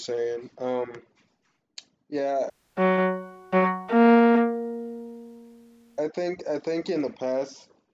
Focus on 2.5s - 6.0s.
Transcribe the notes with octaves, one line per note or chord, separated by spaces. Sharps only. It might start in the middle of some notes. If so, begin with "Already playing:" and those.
F#3
F#3
A#3